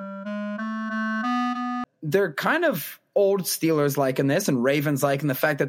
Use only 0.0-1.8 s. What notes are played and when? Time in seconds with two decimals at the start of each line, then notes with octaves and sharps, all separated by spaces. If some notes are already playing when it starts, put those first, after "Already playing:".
Already playing: G3
0.25 G#3
0.58 A3
0.90 A3
1.23 B3
1.55 B3